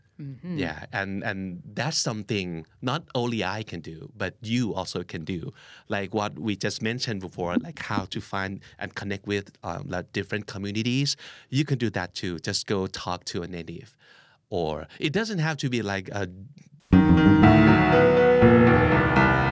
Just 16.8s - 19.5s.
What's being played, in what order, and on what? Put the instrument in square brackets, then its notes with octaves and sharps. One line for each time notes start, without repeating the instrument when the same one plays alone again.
[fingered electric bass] F#2 [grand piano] D#3
[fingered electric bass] F2
[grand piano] D#3
[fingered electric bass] G2
[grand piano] D2 [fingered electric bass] A2
[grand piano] F#3
B3
B3
[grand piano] F1 [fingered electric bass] A#2
[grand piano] D#2
C2
C2